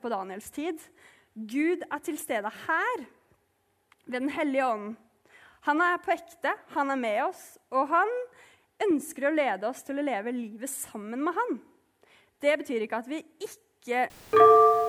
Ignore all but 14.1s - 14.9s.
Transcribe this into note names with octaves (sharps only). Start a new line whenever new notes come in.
A4 F5 D6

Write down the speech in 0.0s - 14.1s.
på Daniels tid. Gud er til stede her ved Den hellige ånd. Han er på ekte, han er med oss, og han ønsker å lede oss til å leve livet sammen med han. Det betyr ikke at vi ikke